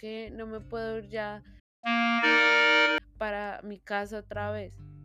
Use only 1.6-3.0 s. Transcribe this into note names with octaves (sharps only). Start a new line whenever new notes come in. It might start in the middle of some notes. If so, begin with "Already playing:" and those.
A#3
D#4 A#4 D5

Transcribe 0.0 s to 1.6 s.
qué no me puedo ir ya